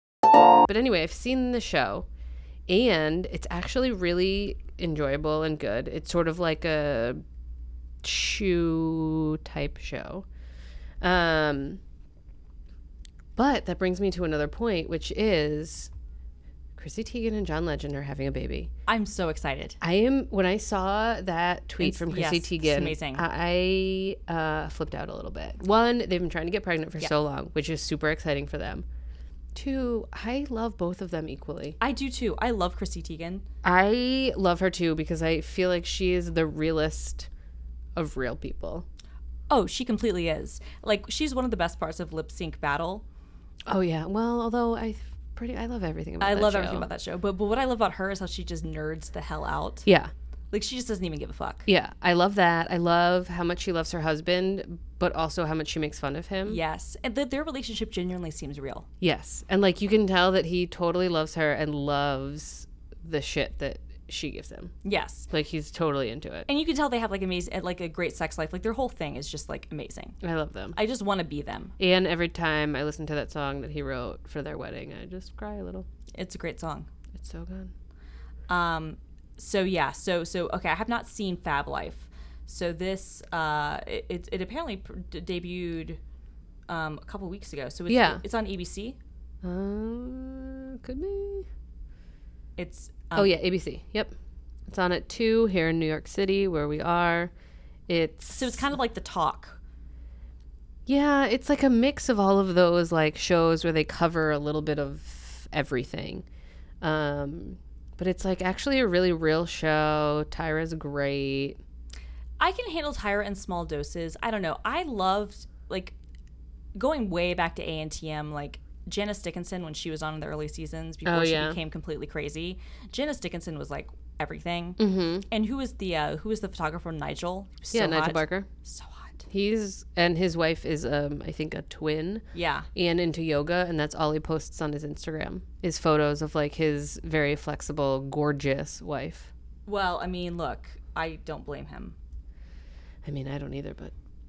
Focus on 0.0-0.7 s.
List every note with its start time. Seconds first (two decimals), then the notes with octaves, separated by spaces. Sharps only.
0.23 A5
0.33 D3 F3 A#3 D4 A#5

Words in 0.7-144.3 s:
But anyway, I've seen the show, and it's actually really enjoyable and good. It's sort of like a shoe type show. Um. But that brings me to another point, which is Chrissy Teigen and John Legend are having a baby. I'm so excited. I am when I saw that tweet It's- from Chrissy yes, it's Teigen. amazing. I uh, flipped out a little bit. One, they've been trying to get pregnant for so long, which is super exciting for them. Two, I love both of them equally. I do too. I love Chrissy Teigen. I love her too because I feel like she is the realest of real people. Oh, she completely is. Like she's one of the best parts of Lip Sync Battle. Oh yeah. Well, although I pretty I love everything about I that love show. everything about that show. But but what I love about her is how she just nerds the hell out. Yeah. Like she just doesn't even give a fuck. Yeah, I love that. I love how much she loves her husband, but also how much she makes fun of him. Yes, and that their relationship genuinely seems real. Yes. And like you can tell that he totally loves her and loves the shit that she gives him. Yes, Like he's totally into it. and you can tell they have like amazing, like a great sex life. Like their whole thing is just like amazing. I love them. I just want to be them. And every time I listen to that song that he wrote for their wedding, I just cry a little. It's a great song. It's so good. Um, so yeah, so so okay, I have not seen Fab Life. So this uh, it it, apparently pr- d- debuted um, a couple weeks ago. So it's, Yeah. it's on ABC. Uh, could be. It's oh yeah, ABC. Yep. It's on at two here in New York City, where we are. It's so it's kind of like the talk. Yeah, it's like a mix of all of those like shows where they cover a little bit of everything. Um, but it's like actually a really real show. Tyra's great. I can handle Tyra in small doses. I don't know. I loved like going way back to ANTM, like Janice Dickinson when she was on in the early seasons before Oh, she yeah. became completely crazy. Janice Dickinson was like everything. Mm-hmm. And who was the uh, who was the photographer? Nigel. Was Yeah, Nigel hot. Barker. So hot. He's and his wife is um I think a twin Yeah. and into yoga and that's all he posts on his Instagram is photos of like his very flexible gorgeous wife. Well, I mean, look, I don't blame him. I mean, I don't either, but